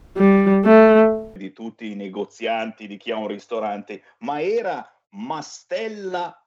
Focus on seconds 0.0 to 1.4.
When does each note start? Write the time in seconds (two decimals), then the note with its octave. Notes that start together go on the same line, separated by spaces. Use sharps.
0.17 G3
0.65 A3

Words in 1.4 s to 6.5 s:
di tutti i negozianti, di chi ha un ristorante, ma era Mastella